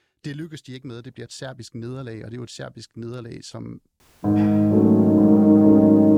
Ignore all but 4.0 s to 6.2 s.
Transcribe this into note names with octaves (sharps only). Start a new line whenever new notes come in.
G#2 D#3
F#3 A3 C#4
G#2
F#3 A3 C#4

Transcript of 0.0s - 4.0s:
Det lykkes de ikke med. Det bliver et serbisk nederlag, og det er jo et serbisk nederlag, som